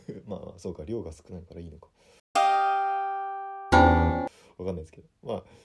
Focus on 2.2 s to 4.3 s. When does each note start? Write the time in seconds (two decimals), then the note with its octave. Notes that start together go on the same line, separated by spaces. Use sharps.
2.35 G4 D#5 F5
3.72 E2 C#4 D4 F4 C5 G5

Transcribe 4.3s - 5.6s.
わかんないですけど。まあ